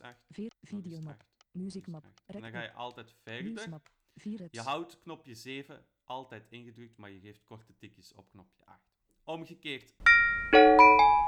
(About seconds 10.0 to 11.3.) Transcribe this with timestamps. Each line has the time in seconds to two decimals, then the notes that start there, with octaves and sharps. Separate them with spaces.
10.06 F6 A#6 D7
10.53 D#4 A4 C#5 F#5
10.79 B5 D7
10.99 G#5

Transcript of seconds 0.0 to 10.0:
8. Videomap. Muzikmap. En dan ga je altijd verder. Je houdt knopje 7 altijd ingedrukt, maar je geeft korte tikjes op knopje 8. Omgekeerd